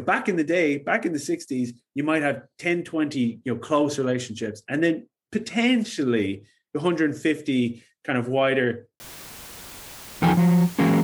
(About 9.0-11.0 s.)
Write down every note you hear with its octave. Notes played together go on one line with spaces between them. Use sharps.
E2 D#3 F3 G#4 G5 G#5
F3 F#3
E3 F#3 G#3 A#3 C#4